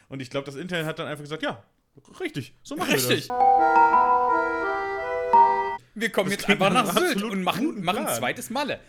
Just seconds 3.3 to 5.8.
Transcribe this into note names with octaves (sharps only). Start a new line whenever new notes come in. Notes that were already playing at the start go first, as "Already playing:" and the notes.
Already playing: B3
G5
E4 A#4
A#5
B3 B5
E4 A#4
G4
B4 E5
G4 A#5